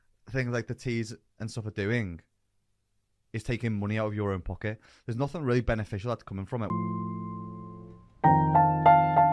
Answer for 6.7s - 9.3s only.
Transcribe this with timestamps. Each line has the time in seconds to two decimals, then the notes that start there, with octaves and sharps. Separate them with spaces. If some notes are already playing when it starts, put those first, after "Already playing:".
Already playing: A2 F3 C6
8.24 F2 D#3 G5 A#5
8.54 F5 A5
8.86 F5 A5
9.16 F5 A5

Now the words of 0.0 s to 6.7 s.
things like the teas and stuff are doing is taking money out of your own pocket. There's nothing really beneficial that's coming from it.